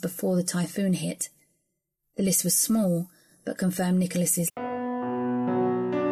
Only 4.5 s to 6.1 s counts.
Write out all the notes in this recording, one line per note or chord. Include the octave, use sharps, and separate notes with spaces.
B3
B2
F#3
D4